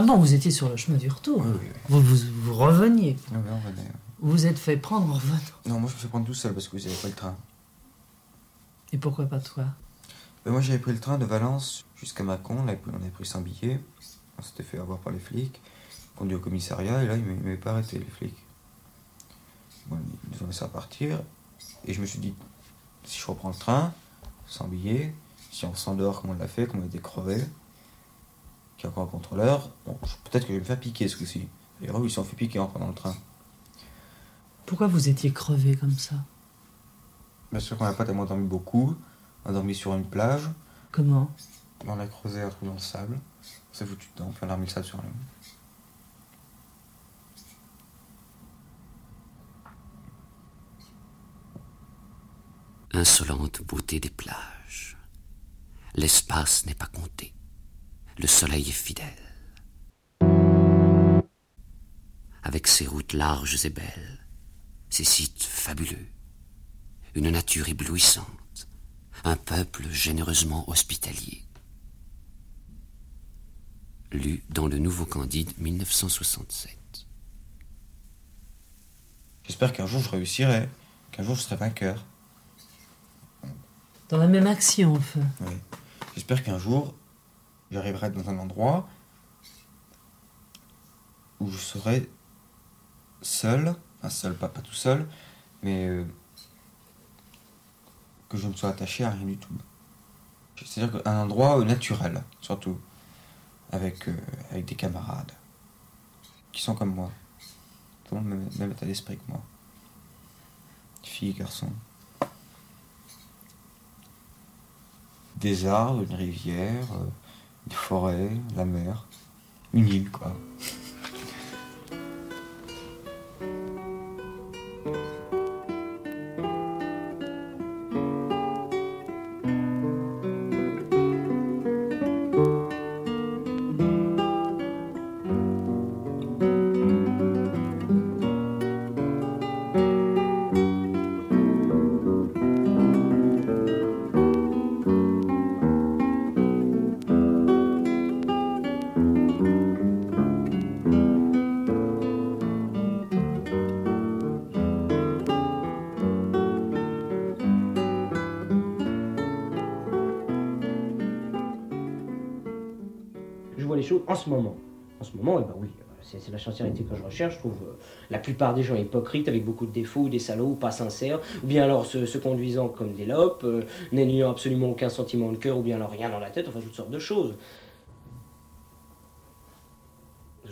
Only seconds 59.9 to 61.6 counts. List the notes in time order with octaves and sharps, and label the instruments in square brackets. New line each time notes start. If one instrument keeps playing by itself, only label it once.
[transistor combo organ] F#2 E3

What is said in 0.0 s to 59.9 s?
bon, vous étiez sur le chemin du retour. oui, oui, oui. Vous, vous, vous reveniez. Oui, oui, on venait. Vous vous êtes fait prendre en revenant. Non, moi, je me suis prendre tout seul parce que vous avez pris le train. Et pourquoi pas toi? Ben, moi, j'avais pris le train de Valence jusqu'à Mâcon. Là, on avait pris 100 billets. On s'était fait avoir par les flics. Conduit au commissariat et là, ils ne m'avaient pas arrêté, les flics. Bon, ils nous ont laissé repartir. Et je me suis dit, si je reprends le train, sans billets, si on s'endort comme on l'a fait, comme on a été crevé, qu'il y a encore un contrôleur, bon, peut-être que je vais me faire piquer ce coup-ci. Les eux, ils se sont fait piquer en prenant le train. Pourquoi vous étiez crevé comme ça? Bien sûr qu'on n'a pas tellement dormi beaucoup. On a dormi sur une plage. Comment? On a creusé un trou dans le sable. On s'est foutu dedans, puis on a remis le sable sur nous. Insolente beauté des plages. L'espace n'est pas compté. Le soleil est fidèle.